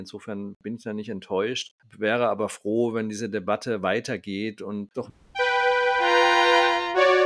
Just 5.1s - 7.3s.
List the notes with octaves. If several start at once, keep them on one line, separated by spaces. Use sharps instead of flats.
B4 G5
F4 A#5
F#4 C#5 D5